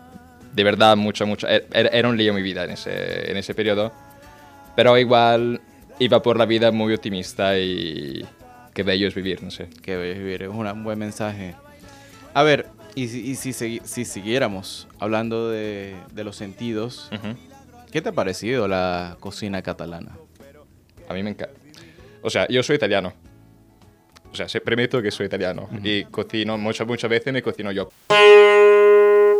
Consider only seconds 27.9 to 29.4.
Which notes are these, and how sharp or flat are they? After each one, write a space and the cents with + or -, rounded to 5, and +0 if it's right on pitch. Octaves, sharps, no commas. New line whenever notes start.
G#3 -10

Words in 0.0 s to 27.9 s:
de verdad mucho, mucho. Era, era un lío mi vida en ese, en ese periodo. Pero igual iba por la vida muy optimista y qué bello es vivir, no sé. Qué bello es vivir, es un buen mensaje. A ver, y, si- y si, siguiéramos hablando de, de los sentidos. ¿Qué te ha parecido la cocina catalana? A mí me encanta. O sea, yo soy italiano. O sea, se permito que soy italiano y cocino, muchas, muchas veces me cocino yo,